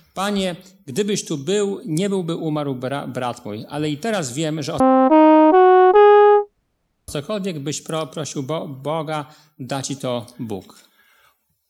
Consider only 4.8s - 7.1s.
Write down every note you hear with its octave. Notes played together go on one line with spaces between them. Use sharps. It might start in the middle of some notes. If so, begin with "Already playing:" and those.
Already playing: C4
D#4
F#4
G#4